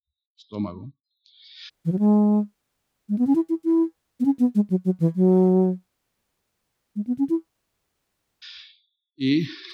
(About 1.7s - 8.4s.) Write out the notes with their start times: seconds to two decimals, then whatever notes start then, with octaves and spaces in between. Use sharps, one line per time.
1.85 E3
1.92 F#3
1.99 G#3
3.09 G#3
3.18 B3
3.27 C#4
3.35 E4
3.49 E4
3.64 E4
4.20 B3
4.25 C#4
4.39 B3
4.55 G#3
4.70 F#3
4.85 F#3
5.00 E3
5.16 F#3
6.96 G#3
7.07 B3
7.19 C#4
7.29 E4